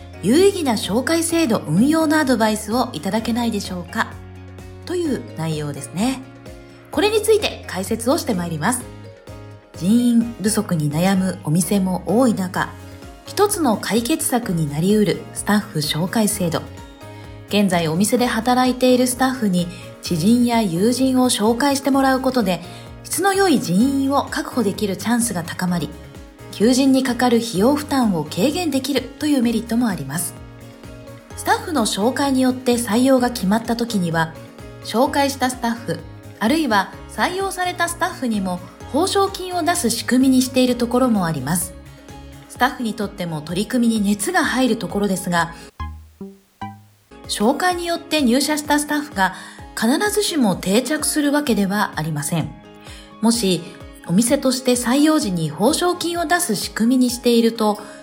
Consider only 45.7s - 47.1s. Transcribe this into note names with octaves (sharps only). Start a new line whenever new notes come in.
D#2 G#5 C6
G3
G#2 G5 B5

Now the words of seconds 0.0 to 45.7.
有意義な紹介制度運用のアドバイスをいただけないでしょうか？という内容ですね。これについて解説をしてまいります。人員不足に悩むお店も多い中、一つの解決策になり得るスタッフ紹介制度。現在お店で働いているスタッフに知人や友人を紹介してもらうことで、質の良い人員を確保できるチャンスが高まり、求人にかかる費用負担を軽減できるというメリットもあります。スタッフの紹介によって採用が決まった時には、紹介したスタッフ、あるいは採用されたスタッフにも報奨金を出す仕組みにしているところもあります。スタッフにとっても取り組みに熱が入るところですが、